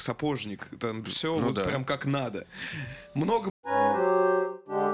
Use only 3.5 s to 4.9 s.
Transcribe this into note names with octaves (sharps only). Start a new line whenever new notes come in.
G#2 C#4 B4 G#5 A#5
F#3 G4 C5
D3 G#3 D4 G4